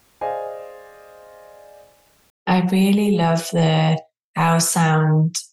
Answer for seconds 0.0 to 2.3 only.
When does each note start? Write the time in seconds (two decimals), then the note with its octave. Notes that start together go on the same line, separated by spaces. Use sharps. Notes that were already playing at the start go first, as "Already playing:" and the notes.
0.21 G#4 C5 D5 D#5 F5 G#5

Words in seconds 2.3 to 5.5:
i really love the how sound